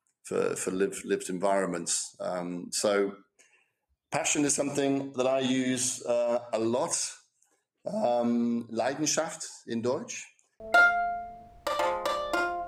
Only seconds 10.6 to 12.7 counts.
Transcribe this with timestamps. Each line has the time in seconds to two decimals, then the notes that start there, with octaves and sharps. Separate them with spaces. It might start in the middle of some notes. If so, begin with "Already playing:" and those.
Already playing: A3
10.74 F5
11.67 D5
11.79 F3 G#3
12.05 D5
12.33 F4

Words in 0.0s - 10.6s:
for for lived lived environments. Um, so passion is something that I use uh, a lot. Um, Leidenschaft in Deutsch.